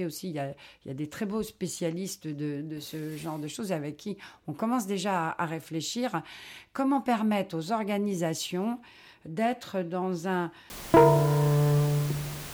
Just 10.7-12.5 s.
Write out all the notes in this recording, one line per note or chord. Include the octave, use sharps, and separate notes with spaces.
D3 E4 A#4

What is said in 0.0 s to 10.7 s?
aussi, il y, a, il y a, des très beaux spécialistes de, de, ce genre de choses avec qui on commence déjà à, à réfléchir. Comment permettre aux organisations d'être dans un,